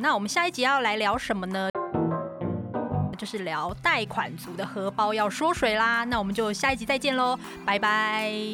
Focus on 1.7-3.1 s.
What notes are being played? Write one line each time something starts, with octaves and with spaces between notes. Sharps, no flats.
F4 G4 C5 D5 F5
E3 A3 A#3 D#4 F#4 A4
C5 C#5 D#5 E5
G2 A#2 F3
A#3 B3 D4 D#4 G4 B4
G1 B3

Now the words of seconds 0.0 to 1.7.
那我们下一集要来聊什么呢？